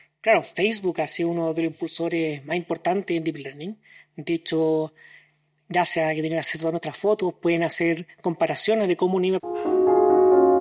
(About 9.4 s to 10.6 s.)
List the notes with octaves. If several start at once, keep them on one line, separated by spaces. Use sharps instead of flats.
F4 G#4
D#4 F#4
F4 G#4
D#4 F#4
C#4 F4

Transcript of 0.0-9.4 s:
Claro, Facebook ha sido uno de los impulsores más importantes en Deep Learning. De hecho, gracias a que tienen acceso a nuestras fotos, pueden hacer comparaciones de cómo una misma